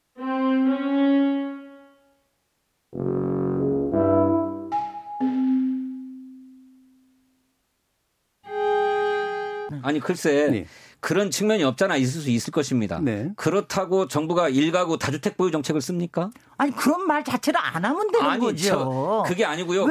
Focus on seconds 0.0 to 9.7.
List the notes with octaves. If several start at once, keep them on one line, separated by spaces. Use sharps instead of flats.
C4
C#4
F#1
C#2
G2 E4
G#5
C4
G#4 G5